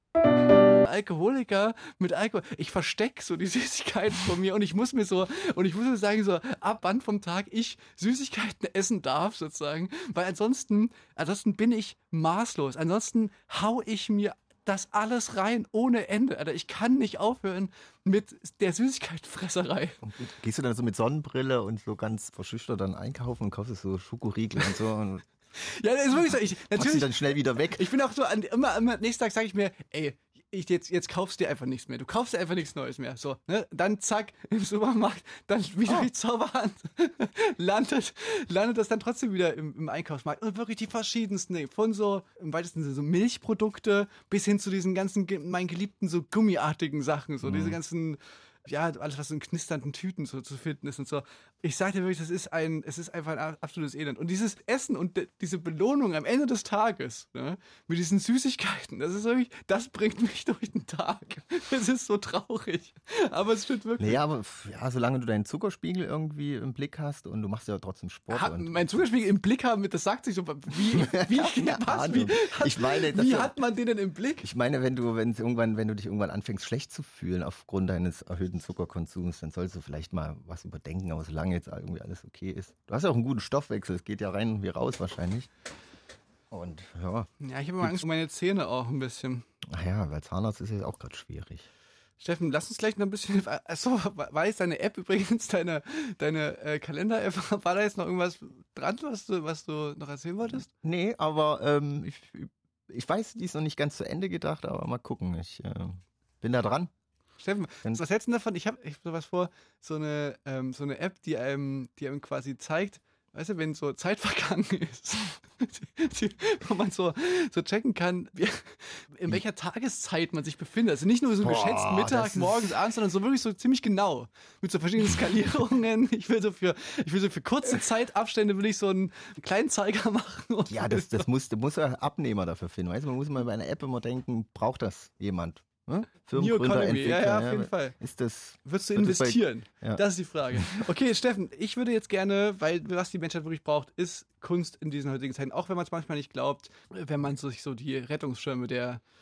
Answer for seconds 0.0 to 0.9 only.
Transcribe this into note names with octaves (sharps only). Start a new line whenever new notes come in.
E4
B2 D4
G3 D4